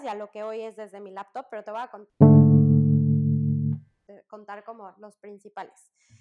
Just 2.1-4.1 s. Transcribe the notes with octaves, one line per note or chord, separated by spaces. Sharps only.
G#2 D3 A3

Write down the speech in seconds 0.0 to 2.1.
y a lo que hoy es desde mi laptop, pero te voy a